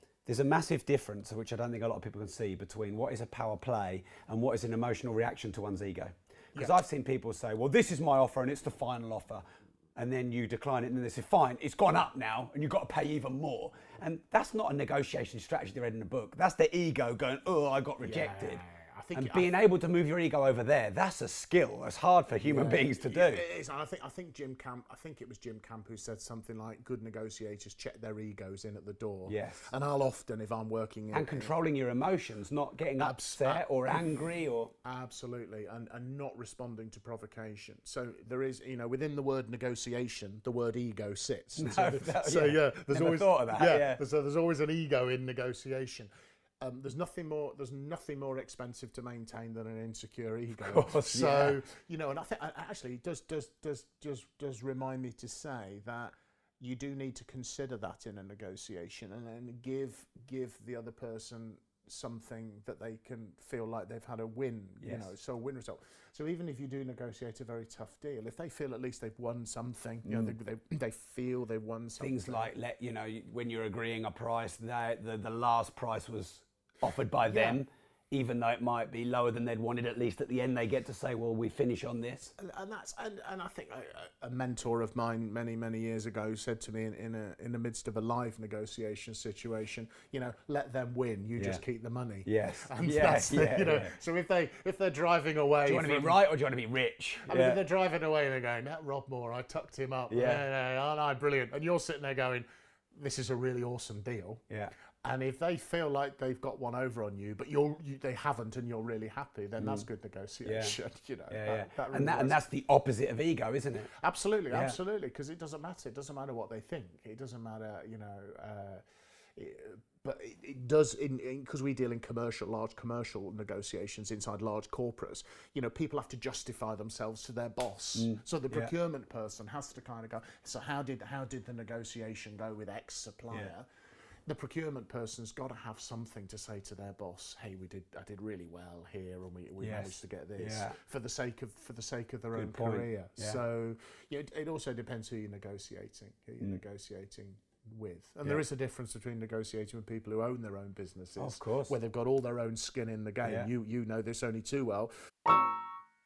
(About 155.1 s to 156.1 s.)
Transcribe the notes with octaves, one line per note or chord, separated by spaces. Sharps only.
A#5 C#6 E6